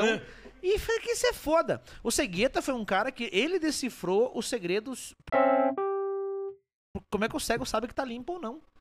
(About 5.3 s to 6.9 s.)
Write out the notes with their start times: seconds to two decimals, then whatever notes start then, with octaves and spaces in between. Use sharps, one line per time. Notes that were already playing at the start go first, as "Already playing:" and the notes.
5.32 C4 C#4 E5
5.78 G4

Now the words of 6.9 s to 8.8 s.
Como é que o cego sabe que tá limpo ou não?